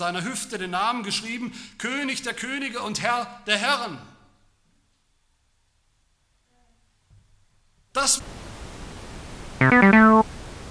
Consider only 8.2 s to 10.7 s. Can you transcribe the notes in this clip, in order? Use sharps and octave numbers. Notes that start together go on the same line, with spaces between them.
C3
B3
G3
A3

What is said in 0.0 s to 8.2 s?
seiner Hüfte den Namen geschrieben, König der Könige und Herr der Herren. Das